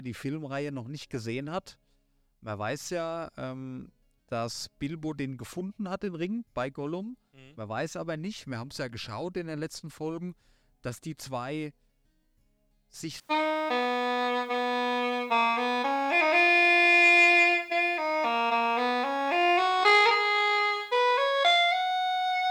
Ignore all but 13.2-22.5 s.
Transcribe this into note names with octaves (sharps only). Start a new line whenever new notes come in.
D#4
B3
B3
A#3
B3
C#4
F4
D#4
F4
F4
D#4
A#3
A#3
B3
C#4
F4
F#4
G#4
A#4
G#4
B4
C#5
F5
F#5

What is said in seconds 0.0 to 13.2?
die Filmreihe noch nicht gesehen hat. Man weiß ja, ähm, dass Bilbo den gefunden hat, den Ring, bei Gollum. Man weiß aber nicht, wir haben es ja geschaut in den letzten Folgen, dass die zwei sich,